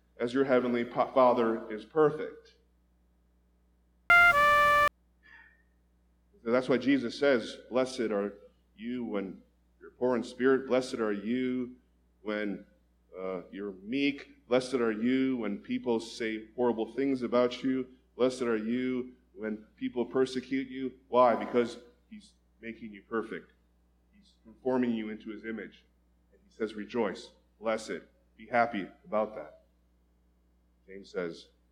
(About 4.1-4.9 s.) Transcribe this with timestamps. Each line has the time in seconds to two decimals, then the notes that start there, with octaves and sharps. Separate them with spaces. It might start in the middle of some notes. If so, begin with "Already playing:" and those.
Already playing: F5
4.33 D5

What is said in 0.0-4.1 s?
as your heavenly Father is perfect.